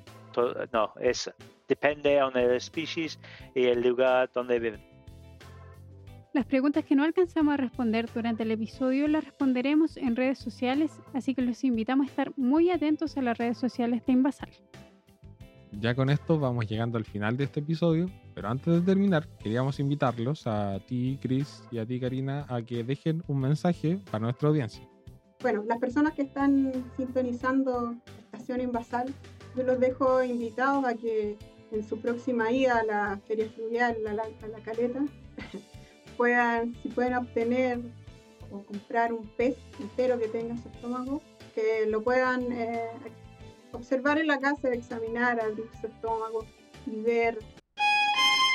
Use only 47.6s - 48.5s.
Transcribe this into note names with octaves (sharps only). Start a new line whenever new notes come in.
G#5
C6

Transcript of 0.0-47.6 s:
to- no, es depende de la especie y el lugar donde viven. Las preguntas que no alcanzamos a responder durante el episodio las responderemos en redes sociales, así que los invitamos a estar muy atentos a las redes sociales de Invasal. Ya con esto vamos llegando al final de este episodio, pero antes de terminar queríamos invitarlos a ti, Chris, y a ti, Karina, a que dejen un mensaje para nuestra audiencia. Bueno, las personas que están sintonizando Invasal, yo los dejo invitados a que en su próxima ida a la Feria Fluvial, a la, a la Caleta, puedan, si pueden obtener o comprar un pez entero que tenga su estómago, que lo puedan eh, observar en la casa, examinar, abrir su estómago y ver